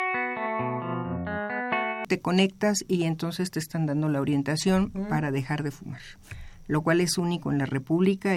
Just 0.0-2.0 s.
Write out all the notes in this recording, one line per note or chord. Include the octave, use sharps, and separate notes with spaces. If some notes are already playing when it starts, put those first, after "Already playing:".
Already playing: F#4
B3
A3
B2
F3
F2
G#3
B3
A3 F#4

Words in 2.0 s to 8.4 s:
te conectas y entonces te están dando la orientación para dejar de fumar, lo cual es único en la República